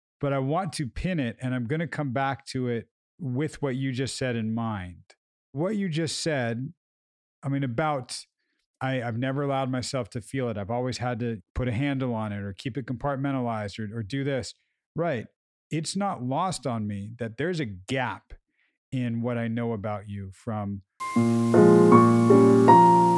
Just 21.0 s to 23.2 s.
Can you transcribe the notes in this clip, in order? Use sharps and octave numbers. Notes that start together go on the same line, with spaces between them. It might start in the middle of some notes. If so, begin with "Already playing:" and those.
Already playing: C6
A#2
F3 G#3
A#2 C#6
G3 C#4
F3 A#5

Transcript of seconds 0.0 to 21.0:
But I want to pin it and I'm going to come back to it with what you just said in mind. What you just said, I mean, about I, I've never allowed myself to feel it. I've always had to put a handle on it or keep it compartmentalized or, or do this. Right. It's not lost on me that there's a gap in what I know about you from